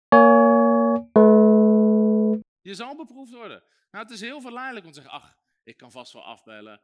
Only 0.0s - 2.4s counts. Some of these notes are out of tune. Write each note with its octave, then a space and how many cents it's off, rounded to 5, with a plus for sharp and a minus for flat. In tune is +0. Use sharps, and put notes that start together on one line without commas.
A#3 +0 C#5 +30 G#5 +0
A3 -40 B4 +0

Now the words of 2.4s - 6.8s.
Je zal beproefd worden. Nou, het is heel verleidelijk om te zeggen, ach, ik kan vast wel afbellen.